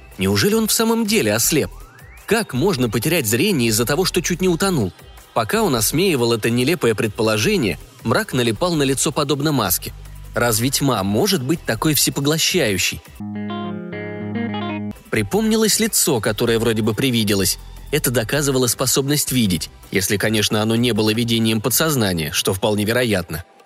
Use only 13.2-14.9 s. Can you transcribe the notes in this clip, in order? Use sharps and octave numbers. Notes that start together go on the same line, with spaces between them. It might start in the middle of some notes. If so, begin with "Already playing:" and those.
Already playing: G#2
G#3
F4
F3
G#2 G#3
G#2
A#3
G#3 G#4
F4
D#4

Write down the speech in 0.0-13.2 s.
Неужели он в самом деле ослеп? Как можно потерять зрение из-за того, что чуть не утонул? Пока он осмеивал это нелепое предположение, мрак налипал на лицо подобно маске. Разве тьма может быть такой всепоглощающей?